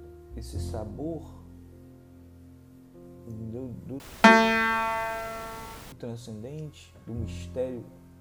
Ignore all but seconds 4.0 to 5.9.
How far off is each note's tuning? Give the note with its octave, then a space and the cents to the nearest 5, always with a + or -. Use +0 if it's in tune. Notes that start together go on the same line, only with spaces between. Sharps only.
A3 +35